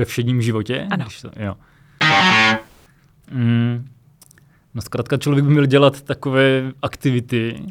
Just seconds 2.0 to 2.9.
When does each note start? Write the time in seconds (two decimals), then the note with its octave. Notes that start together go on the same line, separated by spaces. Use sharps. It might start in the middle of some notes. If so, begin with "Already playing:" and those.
2.02 D#3
2.11 G2
2.20 F#3
2.29 A2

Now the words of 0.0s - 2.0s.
všedním životě? Ano. Když to, jo.